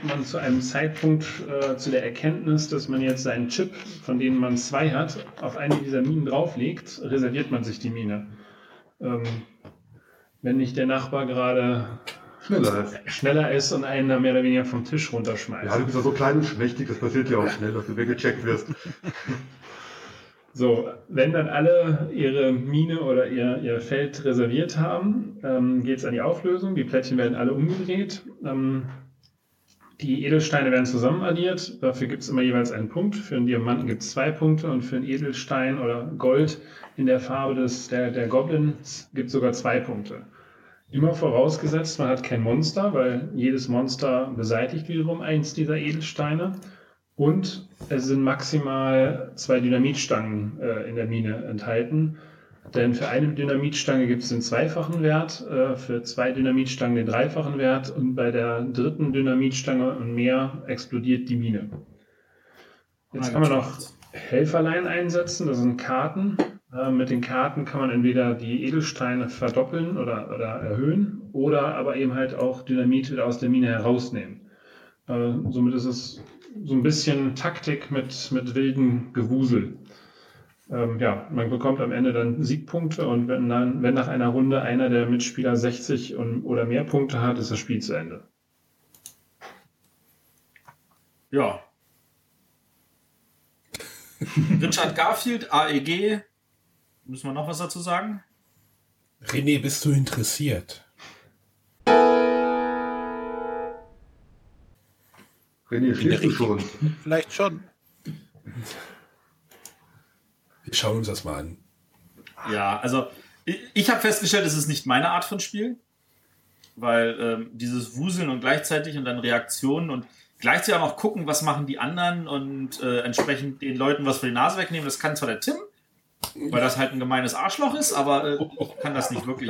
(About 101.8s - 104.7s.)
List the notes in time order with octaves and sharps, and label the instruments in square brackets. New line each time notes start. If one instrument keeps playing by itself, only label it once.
[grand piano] B3 E4 A4 A#4 G#5